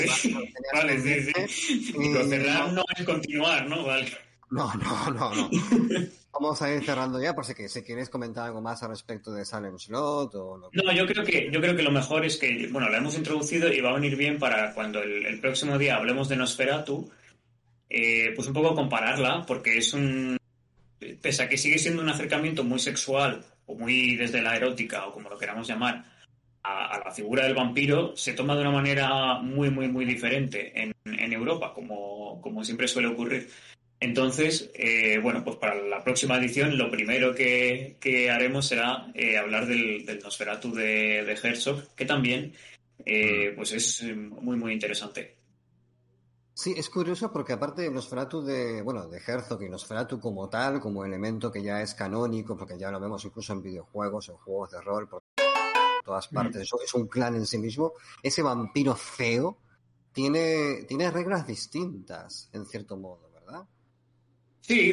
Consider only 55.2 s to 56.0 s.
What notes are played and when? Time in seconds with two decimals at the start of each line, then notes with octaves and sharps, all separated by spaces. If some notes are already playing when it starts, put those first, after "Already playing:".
55.38 C#5
55.55 A4
55.75 B4